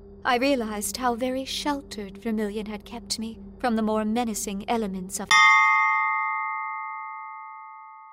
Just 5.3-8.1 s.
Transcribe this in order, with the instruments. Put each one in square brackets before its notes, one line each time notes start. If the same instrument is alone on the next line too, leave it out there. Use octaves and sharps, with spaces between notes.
[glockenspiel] A5 C#6 D#6 A#6 C7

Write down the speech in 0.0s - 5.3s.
I realized how very sheltered Vermillion had kept me from the more menacing elements of